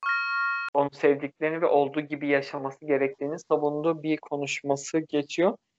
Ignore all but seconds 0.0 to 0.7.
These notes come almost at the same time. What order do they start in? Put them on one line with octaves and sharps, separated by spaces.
C#6 F6 A#6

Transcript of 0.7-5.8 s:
onu sevdiklerini ve olduğu gibi yaşaması gerektiğini savunduğu bir konuşması geçiyor.